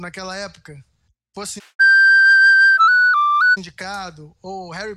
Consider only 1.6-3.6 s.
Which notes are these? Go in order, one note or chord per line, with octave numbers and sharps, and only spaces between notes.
G6
E6
F#6
D6
F#6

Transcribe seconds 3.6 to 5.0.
indicado, ou Harry